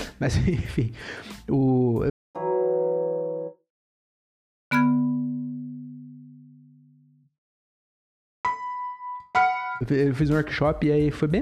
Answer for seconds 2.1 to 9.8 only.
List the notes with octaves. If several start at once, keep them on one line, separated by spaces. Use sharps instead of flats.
E3 F#3
D3 B3 B5 F6 G#6
B5
F#5 B5 F6 C#7